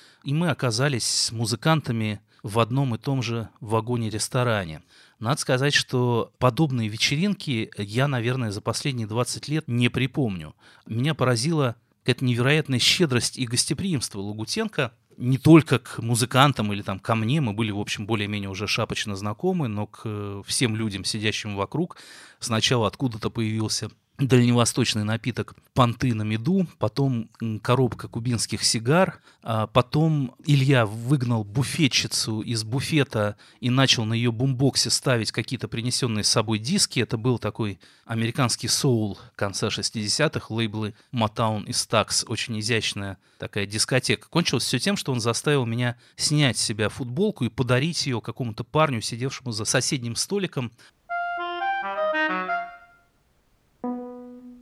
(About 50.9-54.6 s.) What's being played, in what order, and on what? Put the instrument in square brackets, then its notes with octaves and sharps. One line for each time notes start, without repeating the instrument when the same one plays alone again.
[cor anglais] F5
F4
G5
G3
D#5
D#4
F#3
F5
[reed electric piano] B3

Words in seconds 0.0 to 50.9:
и мы оказались с музыкантами в одном и том же вагоне-ресторане. Надо сказать, что подобные вечеринки я, наверное, за последние 20 лет не припомню. Меня поразила какая-то невероятная щедрость и гостеприимство Лагутенко не только к музыкантам или там ко мне, мы были, в общем, более-менее уже шапочно знакомы, но к всем людям, сидящим вокруг, сначала откуда-то появился дальневосточный напиток понты на меду, потом коробка кубинских сигар, а потом Илья выгнал буфетчицу из буфета и начал на ее бумбоксе ставить какие-то принесенные с собой диски. Это был такой американский соул конца 60-х, лейблы Motown и Stax, очень изящная такая дискотека. Кончилось все тем, что он заставил меня снять с себя футболку и подарить ее какому-то парню, сидевшему за соседним столиком.